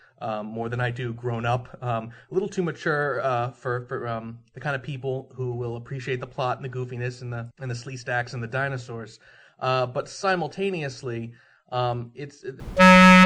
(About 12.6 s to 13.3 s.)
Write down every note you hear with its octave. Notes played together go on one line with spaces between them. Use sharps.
F#3